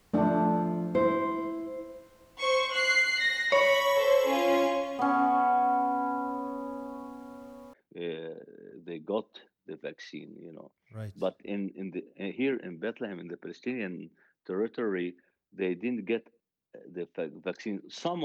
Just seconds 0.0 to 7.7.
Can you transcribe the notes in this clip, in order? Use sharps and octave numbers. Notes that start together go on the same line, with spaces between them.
F3 A3 D4
E4 C5
C5 C#6
F#6 C7
A#6
C#5 B5
A4 C5
C#4 F4
B3 C#4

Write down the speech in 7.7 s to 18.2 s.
uh, they got the vaccine. You know, right. But in in the uh, here in Bethlehem in the Palestinian territory, they didn't get the vaccine. Some